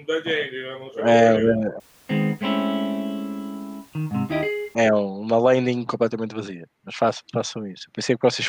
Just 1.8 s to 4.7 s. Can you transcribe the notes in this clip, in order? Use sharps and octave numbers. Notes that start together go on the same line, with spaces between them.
D#3 G#3 B3 C4
G#3 A3 C4 C#4 E4
D#3
G#2 C3
D#2 D#4 E4 G4 D#5
G#4